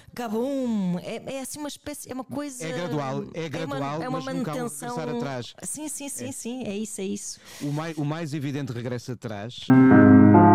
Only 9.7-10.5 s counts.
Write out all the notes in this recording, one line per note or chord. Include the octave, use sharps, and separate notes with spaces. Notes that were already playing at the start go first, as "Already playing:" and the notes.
Already playing: C3
G#2
F3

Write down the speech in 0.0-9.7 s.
Cabum! É, é assim uma espécie. É uma coisa. É gradual, é gradual, é uma, é uma mas manutenção. nunca há atrás. Sim, sim, sim, é. sim. É isso, é isso. O mais, o mais evidente regresso atrás.